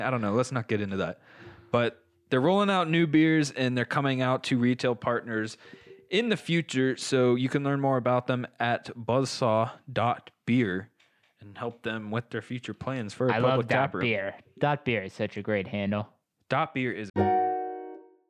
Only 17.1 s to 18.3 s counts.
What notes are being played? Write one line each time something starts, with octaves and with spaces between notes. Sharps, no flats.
D#4 F#4 A#4 D5 F#5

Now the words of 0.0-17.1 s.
I don't know. Let's not get into that. But they're rolling out new beers and they're coming out to retail partners in the future. So you can learn more about them at buzzsaw.beer and help them with their future plans for a I public love dot beer. Dot beer is such a great handle. Dot beer is